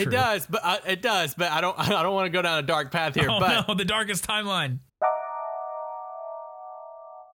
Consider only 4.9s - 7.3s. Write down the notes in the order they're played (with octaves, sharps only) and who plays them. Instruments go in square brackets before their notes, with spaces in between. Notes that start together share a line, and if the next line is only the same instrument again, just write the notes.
[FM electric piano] D#5 E5 F#5 A5 A#5 D6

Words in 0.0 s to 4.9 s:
It does, but uh, it does, but I don't. I don't want to go down a dark path here. Oh but no, the darkest timeline.